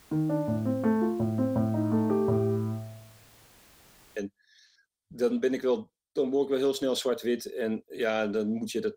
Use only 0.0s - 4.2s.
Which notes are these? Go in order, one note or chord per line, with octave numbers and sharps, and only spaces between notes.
D#3
D4
A2
C4
A3
F4
A2
C4
A2
D#4
A3
G4
A2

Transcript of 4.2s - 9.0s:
En dan ben ik wel, dan word ik wel heel snel zwart-wit en ja, dan moet je dat